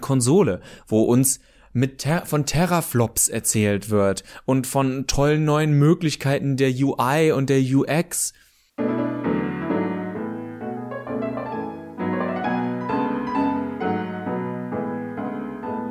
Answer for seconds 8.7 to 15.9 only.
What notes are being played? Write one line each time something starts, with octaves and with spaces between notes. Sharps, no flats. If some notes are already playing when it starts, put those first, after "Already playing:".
B2 A3 D4
E4
D4
E2 D3 F#3 A3
E4
G#2 F#3 A3 D4
A2 E3 B3
B2 A3 F#4
G#4
C#5
C#2 B2 A3 D5
E5
D5
A5
F#2 E3 A3 G#5
G#2 F#3 B3
C#5
D5
E5
F#5
B2 F#3 B3 G#5
B5
D2 C#3 G#3 B3 A5
B5
F#2 C#3 G#3 B3 A5
G#2 F#3 A3 F#5
B2 F#3 B3
A2 E3 G#3 B3
D2 C#3 G#3 B3 F#5
A2 G#3 B3 A5